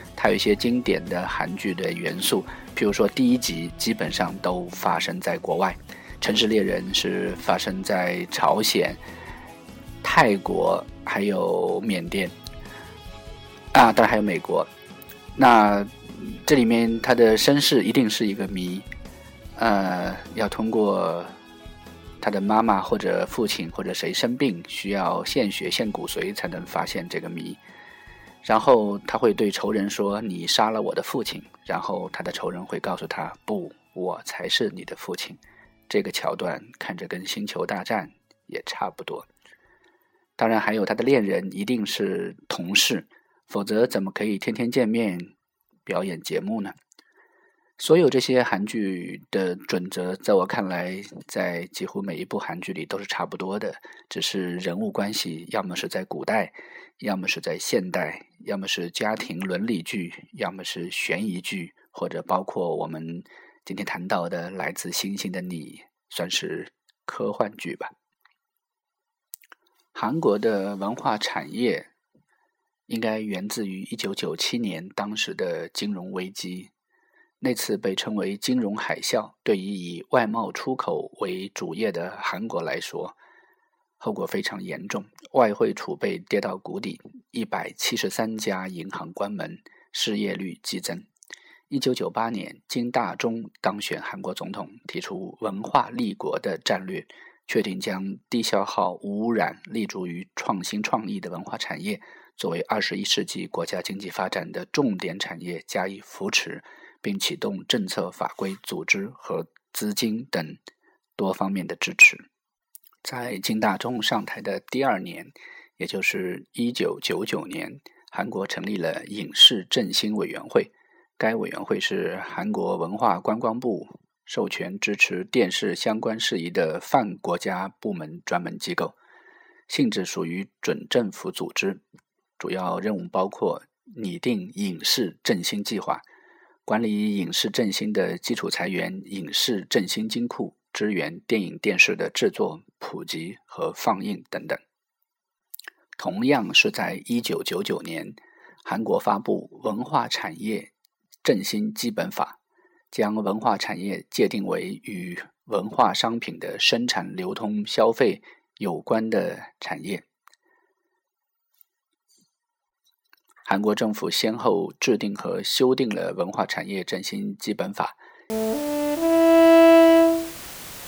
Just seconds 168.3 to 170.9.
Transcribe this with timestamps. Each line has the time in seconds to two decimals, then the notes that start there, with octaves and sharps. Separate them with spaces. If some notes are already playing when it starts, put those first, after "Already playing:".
Already playing: A3
168.54 D4
168.97 E4